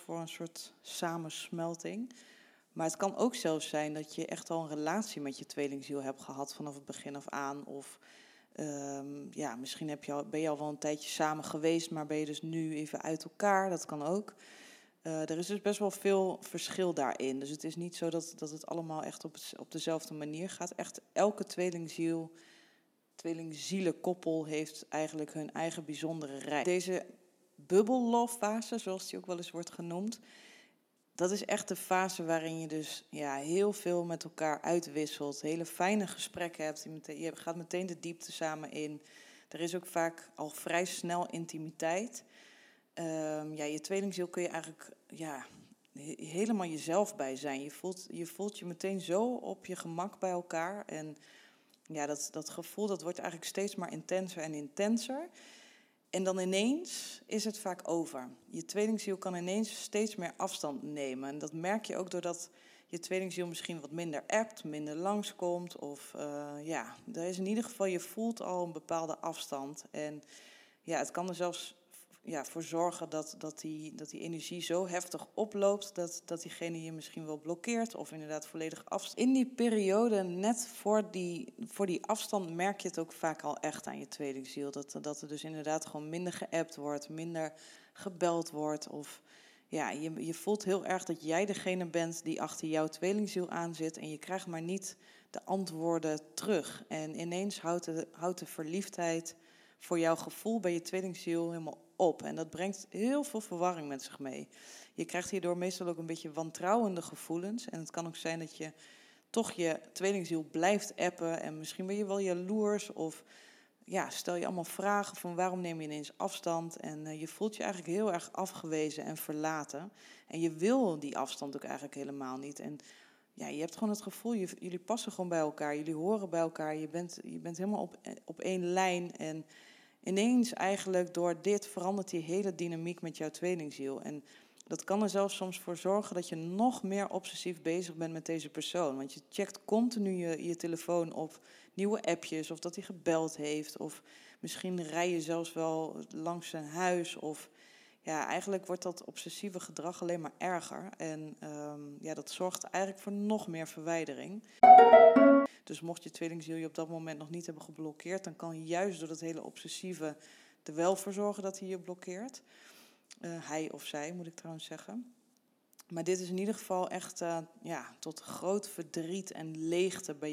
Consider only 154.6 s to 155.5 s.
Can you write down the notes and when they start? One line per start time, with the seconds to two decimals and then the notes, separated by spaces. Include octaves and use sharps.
154.63 F#5
154.78 A#4
154.93 E5
155.16 C#4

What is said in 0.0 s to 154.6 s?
voor een soort samensmelting. Maar het kan ook zelfs zijn dat je echt al een relatie met je tweelingziel hebt gehad vanaf het begin af aan. Of um, ja, misschien heb je al, ben je al wel een tijdje samen geweest, maar ben je dus nu even uit elkaar. Dat kan ook. Uh, er is dus best wel veel verschil daarin. Dus het is niet zo dat, dat het allemaal echt op, op dezelfde manier gaat. Echt elke tweelingziel tweelingzielenkoppel heeft eigenlijk hun eigen bijzondere rij. Deze love fase, zoals die ook wel eens wordt genoemd, dat is echt de fase waarin je dus ja, heel veel met elkaar uitwisselt, hele fijne gesprekken hebt. Je gaat meteen de diepte samen in. Er is ook vaak al vrij snel intimiteit. Um, ja, je tweelingziel kun je eigenlijk ja, helemaal jezelf bij zijn. Je voelt, je voelt je meteen zo op je gemak bij elkaar. En ja, dat, dat gevoel dat wordt eigenlijk steeds maar intenser en intenser. En dan ineens is het vaak over. Je tweelingziel kan ineens steeds meer afstand nemen. En dat merk je ook doordat je tweelingziel misschien wat minder appt, minder langskomt. Of uh, ja, er is in ieder geval, je voelt al een bepaalde afstand. En ja, het kan er zelfs ja, voor zorgen dat, dat, die, dat die energie zo heftig oploopt dat, dat diegene je misschien wel blokkeert of inderdaad volledig afstand. In die periode, net voor die, voor die afstand, merk je het ook vaak al echt aan je tweelingziel. Dat, dat er dus inderdaad gewoon minder geappt wordt, minder gebeld wordt. Of ja, je, je voelt heel erg dat jij degene bent die achter jouw tweelingziel aan zit en je krijgt maar niet de antwoorden terug. En ineens houdt de, houdt de verliefdheid voor jouw gevoel bij je tweelingziel helemaal op. En dat brengt heel veel verwarring met zich mee. Je krijgt hierdoor meestal ook een beetje wantrouwende gevoelens. En het kan ook zijn dat je toch je tweelingziel blijft appen. En misschien ben je wel jaloers of ja, stel je allemaal vragen van waarom neem je ineens afstand. En uh, je voelt je eigenlijk heel erg afgewezen en verlaten. En je wil die afstand ook eigenlijk helemaal niet. En ja, je hebt gewoon het gevoel, jullie passen gewoon bij elkaar, jullie horen bij elkaar, je bent, je bent helemaal op, op één lijn. En ineens eigenlijk door dit verandert die hele dynamiek met jouw tweelingziel. En dat kan er zelfs soms voor zorgen dat je nog meer obsessief bezig bent met deze persoon. Want je checkt continu je, telefoon op nieuwe appjes, of dat hij gebeld heeft, of misschien rij je zelfs wel langs zijn huis. Of ja, eigenlijk wordt dat obsessieve gedrag alleen maar erger. En um, ja, dat zorgt eigenlijk voor nog meer verwijdering.